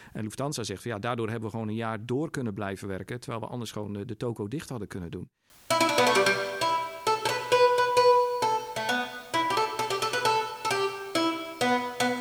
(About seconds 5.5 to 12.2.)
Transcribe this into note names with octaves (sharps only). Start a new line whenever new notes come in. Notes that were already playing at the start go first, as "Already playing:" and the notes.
E4
E4
D4
B3
A3
G3
G3
E4
A4
A4
B4
B4
B4
B4
A4
A3
B3
E4
G4
A4
A4
G4
A4
B4
A4
A4
G4
E4
B3
B3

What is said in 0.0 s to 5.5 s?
En Lufthansa zegt, ja, daardoor hebben we gewoon een jaar door kunnen blijven werken, terwijl we anders gewoon de toko dicht hadden kunnen doen.